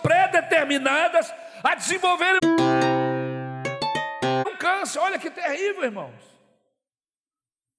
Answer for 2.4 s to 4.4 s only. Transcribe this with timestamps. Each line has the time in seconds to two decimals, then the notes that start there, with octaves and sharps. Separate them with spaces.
2.42 E4
2.58 C3
2.81 A#5
3.65 C#5
3.82 A5
3.95 D#5
4.22 C3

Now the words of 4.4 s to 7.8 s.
um câncer. Olha que terrível, irmãos.